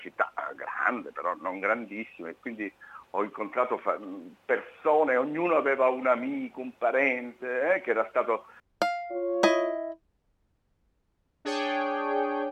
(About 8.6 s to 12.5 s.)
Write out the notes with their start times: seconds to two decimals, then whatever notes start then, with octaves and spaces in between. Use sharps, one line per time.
8.82 F5
9.11 F4 C#5
9.43 E4 D#5
11.45 D4 G#4 C#5 G5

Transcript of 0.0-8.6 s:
città grande, però non grandissima, e quindi ho incontrato persone, ognuno aveva un amico, un parente, eh, che era stato